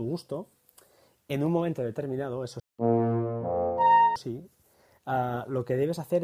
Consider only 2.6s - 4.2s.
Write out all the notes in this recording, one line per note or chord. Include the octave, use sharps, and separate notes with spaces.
A#2
F2
A#5